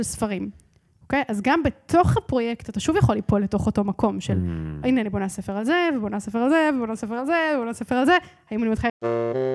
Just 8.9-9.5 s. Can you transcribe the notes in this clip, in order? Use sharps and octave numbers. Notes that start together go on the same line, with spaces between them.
A#2
C3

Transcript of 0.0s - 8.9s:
ספרים. אוקיי? אז גם בתוך הפרויקט, אתה שוב יכול ליפול לתוך אותו מקום של, mm. הנה, אני בונה ספר על זה, ובונה ספר על זה, ובונה ספר על זה, ובונה ספר על זה. האם אני מתחילה